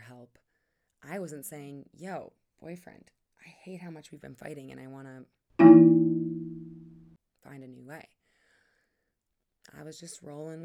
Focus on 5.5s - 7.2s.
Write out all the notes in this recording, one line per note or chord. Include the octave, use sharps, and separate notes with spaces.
E3 A#3 D#4 E4